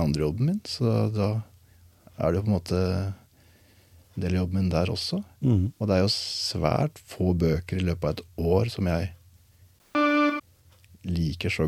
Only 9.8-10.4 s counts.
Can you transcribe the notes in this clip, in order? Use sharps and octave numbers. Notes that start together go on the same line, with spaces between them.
D4